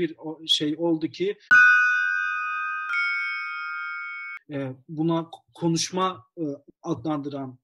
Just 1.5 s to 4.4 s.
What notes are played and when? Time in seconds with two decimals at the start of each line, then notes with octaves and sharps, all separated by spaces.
1.51 D#6 F#6 G6 D#7
2.89 F6 C#7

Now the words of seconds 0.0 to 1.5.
bir şey oldu ki